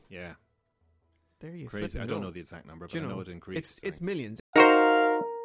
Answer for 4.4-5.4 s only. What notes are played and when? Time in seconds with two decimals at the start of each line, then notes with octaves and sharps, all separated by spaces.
4.56 D#4 F#4 A#4 C5 F5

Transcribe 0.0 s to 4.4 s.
Yeah, There you crazy. I don't go. know the exact number, but you I know know, it increased. It's it's millions.